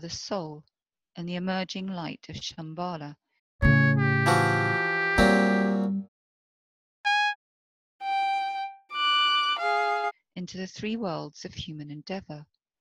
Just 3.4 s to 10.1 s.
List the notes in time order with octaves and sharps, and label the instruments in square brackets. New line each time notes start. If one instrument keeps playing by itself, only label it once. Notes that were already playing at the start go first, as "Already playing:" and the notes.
[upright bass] A2 C#3 [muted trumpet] C#5
[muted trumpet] G4
[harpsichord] E3 F3 F#4
[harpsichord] A#2 F#3 C4 [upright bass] G3
[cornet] G#5
[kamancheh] G5
D6 F#6
G#4 F5